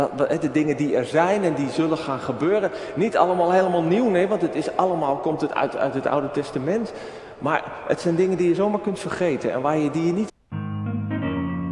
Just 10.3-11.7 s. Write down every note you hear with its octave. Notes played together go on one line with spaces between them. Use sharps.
G#2 D#3
A#3
C4 D#4
F2 C#3 A#3 C#4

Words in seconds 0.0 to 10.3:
de dingen die er zijn en die zullen gaan gebeuren. Niet allemaal helemaal nieuw, nee, want het is allemaal, komt het uit, uit het Oude Testament. Maar het zijn dingen die je zomaar kunt vergeten en waar je, die je niet